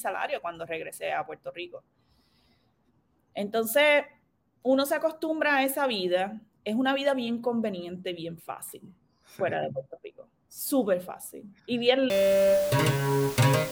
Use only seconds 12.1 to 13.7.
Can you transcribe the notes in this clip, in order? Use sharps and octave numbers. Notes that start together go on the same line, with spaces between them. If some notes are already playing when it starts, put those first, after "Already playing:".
Already playing: G3
C#3
D#3
C#3
C3
C#3
D#3